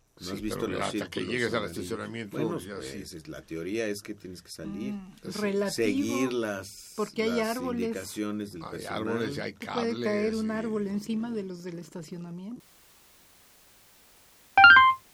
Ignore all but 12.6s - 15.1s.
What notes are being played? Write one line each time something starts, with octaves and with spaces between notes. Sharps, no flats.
G5
F6
G6
C6